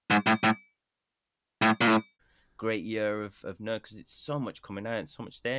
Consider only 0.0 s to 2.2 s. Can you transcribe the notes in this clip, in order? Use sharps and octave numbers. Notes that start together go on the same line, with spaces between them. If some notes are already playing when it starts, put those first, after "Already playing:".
G#2
A2
A2
A2
A#2
A2